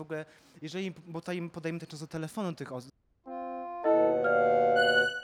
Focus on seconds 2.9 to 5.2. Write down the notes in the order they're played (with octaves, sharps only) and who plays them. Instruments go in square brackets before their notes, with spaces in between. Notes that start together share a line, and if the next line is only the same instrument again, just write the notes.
[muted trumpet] C4 [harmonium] F4
[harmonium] D#2 B2 F#5 [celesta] E4 D#5 [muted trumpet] A4
[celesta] D5 F6 [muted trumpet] F5
[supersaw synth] F#6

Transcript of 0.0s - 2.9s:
W ogóle, jeżeli, bo tutaj podajemy też często telefonu tych